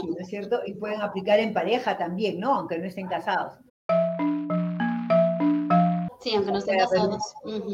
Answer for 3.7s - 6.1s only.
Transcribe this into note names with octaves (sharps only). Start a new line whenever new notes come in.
F3 E5
D4
F3
A#3
F3 E5
D4
F3 F5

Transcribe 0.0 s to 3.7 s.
¿no es cierto? Y pueden aplicar en pareja también, ¿no? Aunque no estén casados.